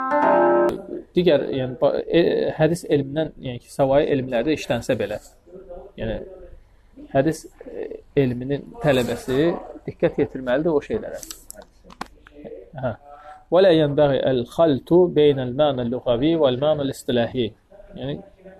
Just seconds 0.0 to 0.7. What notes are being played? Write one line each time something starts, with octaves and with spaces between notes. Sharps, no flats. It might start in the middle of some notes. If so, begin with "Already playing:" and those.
Already playing: C4
D4
C3 F3 G#3 D#4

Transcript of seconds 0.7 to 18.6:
digər yəni e, hədis elmindən, yəni ki, savayı elmlərdə işlənsə belə, yəni hədis e, elminin tələbəsi diqqət yetirməlidir o şeylərə. Hə. Və la yenbəği el-xaltu beynəl mənəl lüğəvi vəl-mənəl istilahi. Yəni